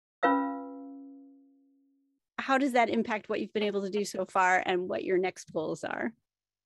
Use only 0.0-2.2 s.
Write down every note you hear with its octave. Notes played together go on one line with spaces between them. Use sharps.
C#4 F4 B4 F5 E6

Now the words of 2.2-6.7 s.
how does that impact what you've been able to do so far and what your next goals are?